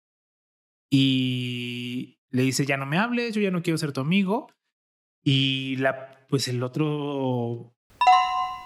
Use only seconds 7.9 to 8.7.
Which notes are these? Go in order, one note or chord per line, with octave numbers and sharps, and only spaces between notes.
B5
F#5
C6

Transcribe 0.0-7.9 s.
Y le dice, ya no me hables, yo ya no quiero ser tu amigo. Y la, pues el otro,